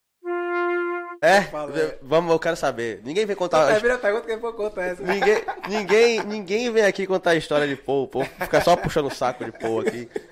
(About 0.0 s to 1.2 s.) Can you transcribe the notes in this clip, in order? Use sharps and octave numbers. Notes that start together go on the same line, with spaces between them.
F4